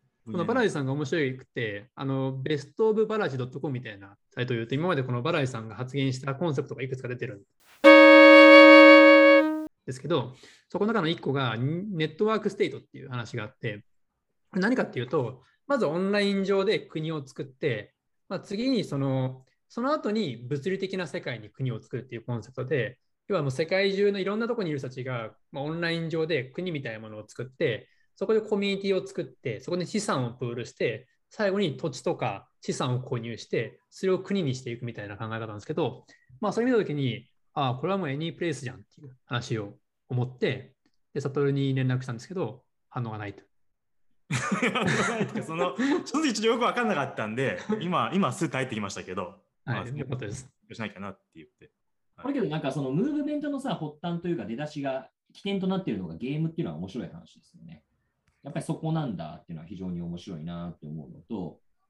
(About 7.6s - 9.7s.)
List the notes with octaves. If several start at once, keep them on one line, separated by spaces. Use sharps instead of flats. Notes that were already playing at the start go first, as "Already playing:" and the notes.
D#4 C#5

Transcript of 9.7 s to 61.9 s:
ですけど、そこの中の1個が Network State っていう話があって、何かっていうと、まずオンライン上で国を作って、まあ、次にその、その後に物理的な世界に国を作るっていうコンセプトで、要はもう世界中のいろんなところにいる人たちが、まあ、オンライン上で国みたいなものを作って、そこでコミュニティを作って、そこで資産をプールして、最後に土地とか資産を購入して、それを国にしていくみたいな考え方なんですけど、まあ、それ見たときに、ああ、これはもうエニープレイスじゃんっていう話を思って、で、サトルに連絡したんですけど、反応がないと。その、ちょっと一度よく分かんなかったんで、今、今すぐ帰ってきましたけど、はい、よかったです。しないかなって言って。これけどなんかそのムーブメントのさ、発端というか出だしが起点となっているのがゲームっていうのは面白い話ですよね。やっぱりそこなんだっていうのは非常に面白いなって思うのと、